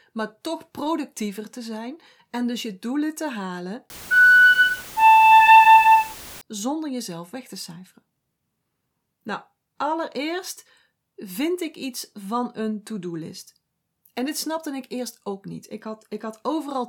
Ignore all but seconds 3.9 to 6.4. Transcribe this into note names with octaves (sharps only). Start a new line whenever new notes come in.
F#6
A5